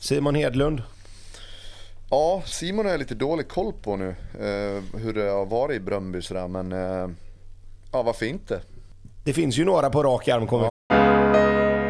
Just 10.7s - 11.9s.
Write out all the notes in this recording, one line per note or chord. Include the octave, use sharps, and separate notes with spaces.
C#2 C#3 G#3 B3 F5
D#5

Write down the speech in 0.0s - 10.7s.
Simon Hedlund? Ja, Simon har jag lite dålig koll på nu. Eh, hur det har varit i Bröndby sådär, men eh, ja, varför inte? Det finns ju några på rak arm kommer ja.